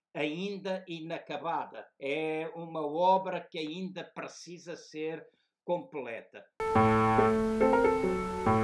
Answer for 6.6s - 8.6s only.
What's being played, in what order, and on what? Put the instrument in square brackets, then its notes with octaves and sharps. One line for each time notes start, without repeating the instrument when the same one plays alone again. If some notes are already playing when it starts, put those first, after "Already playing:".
Already playing: [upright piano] A4
A2
A3
C4 A4
A#4
A4
F#3
A2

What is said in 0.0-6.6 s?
ainda inacabada. É uma obra que ainda precisa ser completa.